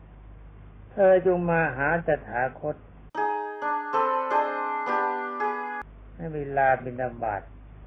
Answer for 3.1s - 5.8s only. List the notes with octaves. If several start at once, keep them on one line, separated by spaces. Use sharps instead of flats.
D#4 G#4
D4
C4 A4 B4
D4 G#4 C5 D#5
B3 D4 G4
G#4 B4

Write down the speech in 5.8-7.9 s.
ให้เวลาบิณฑบาต